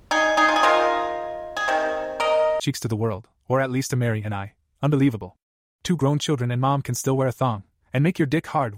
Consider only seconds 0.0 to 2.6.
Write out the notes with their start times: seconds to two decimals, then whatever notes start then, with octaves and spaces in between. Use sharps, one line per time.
0.11 D#4 G#4
0.37 D#4 G#4
0.48 F4
0.56 G#4
0.63 D#3 G#3 F4 A#4
1.57 G#4
1.68 C3 D#3
2.20 A#4 D#5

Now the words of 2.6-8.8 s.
cheeks to the world, or at least to Mary and I. Unbelievable. Two grown children and mom can still wear a thong, and make your dick hard